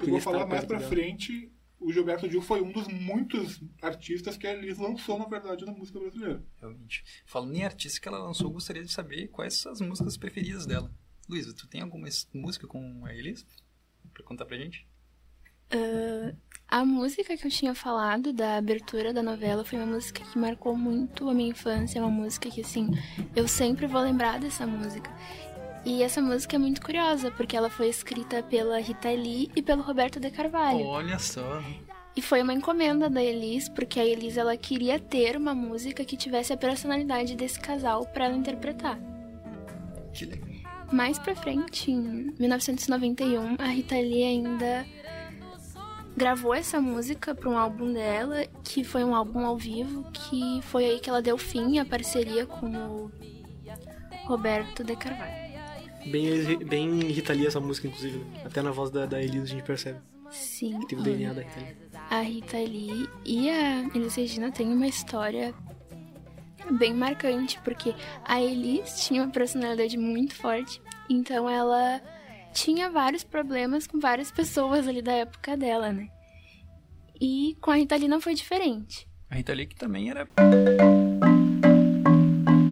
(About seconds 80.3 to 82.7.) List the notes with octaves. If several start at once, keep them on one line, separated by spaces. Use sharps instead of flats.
G3 D4 D5
B4
B4
G3 D4 D5
F3 B3 D4
F3 B3 D4 D5
E3 B3 D4
E3 B3 D4